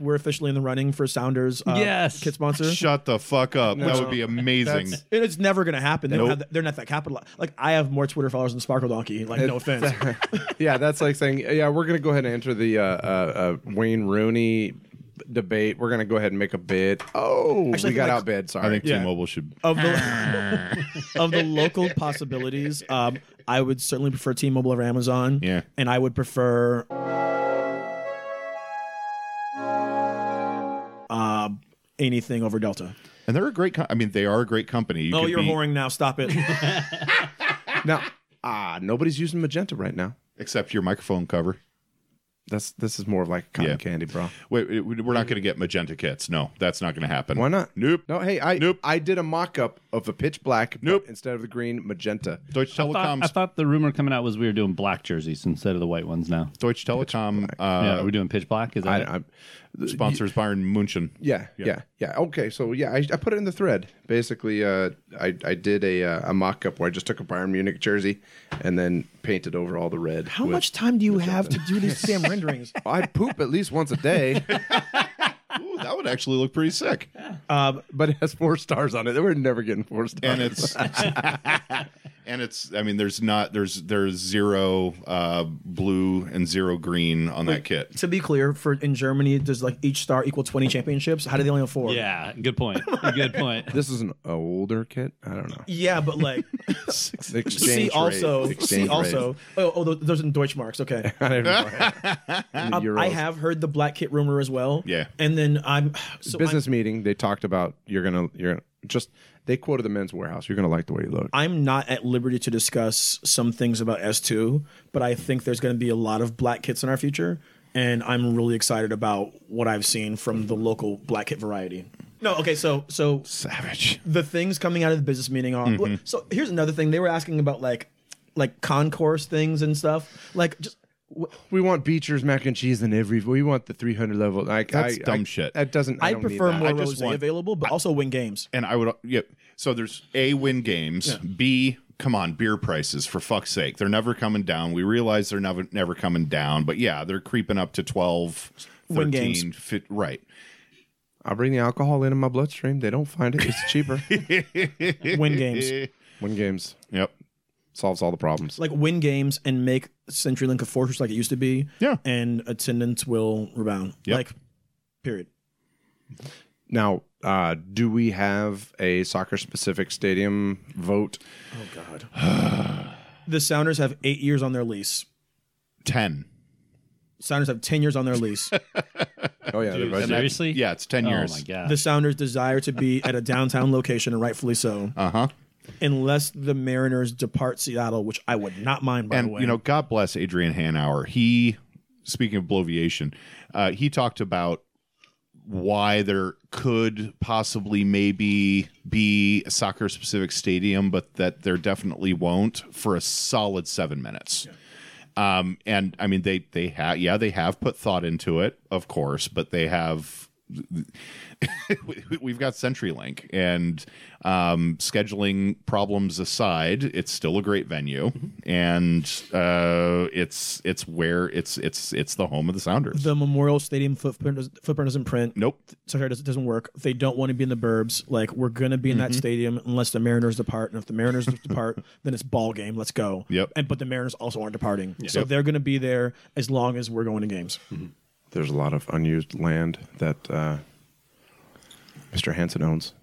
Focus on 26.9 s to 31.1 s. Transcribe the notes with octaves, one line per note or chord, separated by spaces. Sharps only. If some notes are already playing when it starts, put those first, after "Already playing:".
Already playing: C3 F3 A#3 C#4
E5
C#5
E5
G#5
A#2 G#3 C#4
G5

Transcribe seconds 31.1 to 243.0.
uh, anything over Delta. And they're a great. Co- I mean, they are a great company. You oh, could you're be- whoring now. Stop it. now, ah, nobody's using magenta right now. except your microphone cover. That's this is more of like cotton Yeah. candy, bro. Wait, wait, we're not going to get magenta kits. No, that's not going to happen. Why not? Nope. No, hey, I Nope. I did a mock up of a pitch black, Nope. instead of the green, magenta. Deutsche I thought, I thought the rumor coming out was we were doing black jerseys instead of the white ones now. Deutsche Telekom yeah, uh, we're doing pitch black. Is that I, it? I, sponsors Bayern Munchen. Yeah, yeah, yeah, Okay, so yeah, I, I put it in the thread. Basically, uh, I I did a uh, a mock up where I just took a Bayern Munich jersey and then painted over all the red. How with- much time do you have to do these damn renderings? I'd poop at least once a day, Ooh, that would actually look pretty sick. Um, but it has four stars on it. We're never getting four stars. And it's and it's. I mean, there's not. There's there's zero uh, blue and zero green on that kit. to be clear, for in Germany, does like each star equal twenty championships? How do they only have four? yeah, good point. good point. this is an older kit. I don't know. yeah, but like, Exchange see rate. also, see Exchange also. Oh, oh, those- those are Deutschmarks. Okay. I don't know. Um. I have heard the black kit rumor as well. Yeah. and then I'm so business meeting. They talked about you're gonna you're gonna just they quoted the men's warehouse. You're gonna like the way you look. I'm not at liberty to discuss some things about S2, but I think there's to be a lot of black kits in our future. and I'm really excited about what I've seen from the local black kit variety. No, okay, so so Savage. the things coming out of the business meeting are Mm-hmm. so here's another thing they were asking about like like concourse things and stuff like just We want Beecher's mac and cheese in every. We want the 300 level. Like That's I, dumb I- shit. That doesn't. I, I, prefer more I rosé want- available but also win games And I would, yep. So there's A, win games. B, come on, beer prices, for fuck's sake. They're never coming down. We realize they're never, never coming down. But yeah, they're creeping up to 12, 13, Win games. fit, right. I'll bring the alcohol into my bloodstream. They don't find it. It's cheaper. win games Win games Yep. Solves all the problems. like win games and make CenturyLink a fortress like it used to be Yeah. and attendance will rebound Yep. like period Now, uh, do we have a soccer specific stadium vote? Oh, God. the Sounders have 8 years on their lease 10. Sounders have 10 years on their lease Oh yeah, Dude, seriously? Yeah, it's 10 Oh years. my god. the Sounders desire to be at a downtown location and rightfully so Uh huh. Unless the Mariners depart Seattle, which I would not mind. By the way, you know god bless adrian hanauer. He speaking of bloviation uh, he talked about why there could possibly maybe be a soccer specific stadium but that there definitely won't for a solid seven minutes. Um, and i mean they they have yeah they have put thought into it of course but they have we've got CenturyLink, and um, scheduling problems aside, it's still a great venue, and uh, it's it's where it's it's it's the home of the Sounders. the Memorial Stadium footprint, does- footprint doesn't print. nope. Sorry, doesn't, doesn't work. They don't want to be in the burbs. Like we're gonna be in Mm-hmm. that stadium unless the Mariners depart, and if the Mariners depart, then it's ball game. Let's go. Yep. And but the Mariners also aren't departing, so Yep. they're gonna be there as long as we're going to games. There's a lot of unused land that uh, Mr. Hansen owns